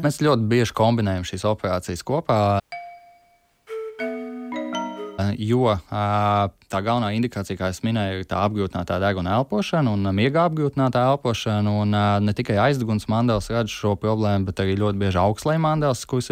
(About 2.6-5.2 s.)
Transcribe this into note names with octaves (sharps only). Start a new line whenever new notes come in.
F5
A4
B3 A4 E5
D#4 C#5 D#5
G3 D#5 A#5
G#4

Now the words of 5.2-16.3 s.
jo tā galvenā indikācija, kā jau minēju, ir tā apgrūtinātā deguna elpošana un miega apgrūtinātā elpošana. Un, ne tikai aizdeguns mandels rada šo problēmu, bet arī ļoti bieži augstslēņa mandels, kuras